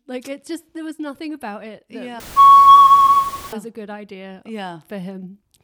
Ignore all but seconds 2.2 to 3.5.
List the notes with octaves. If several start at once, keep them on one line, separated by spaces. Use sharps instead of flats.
C#6